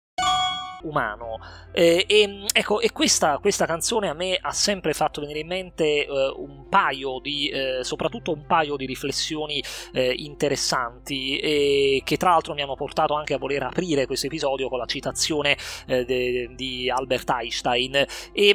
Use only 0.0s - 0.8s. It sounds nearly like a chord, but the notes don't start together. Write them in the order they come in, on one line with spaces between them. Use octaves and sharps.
F#5 D6 C#6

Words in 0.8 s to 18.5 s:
umano. Eh, e, ecco, e questa, questa, canzone a me ha sempre fatto venire in mente eh, un paio di, eh, soprattutto un paio di riflessioni eh, interessanti che tra l'altro mi hanno portato anche a voler aprire questo episodio con la citazione eh, de, di Albert Einstein. E